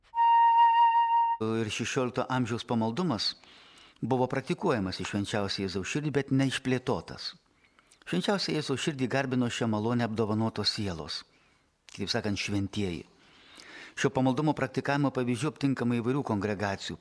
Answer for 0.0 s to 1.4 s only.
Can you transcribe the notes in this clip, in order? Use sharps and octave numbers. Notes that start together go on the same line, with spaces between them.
A#5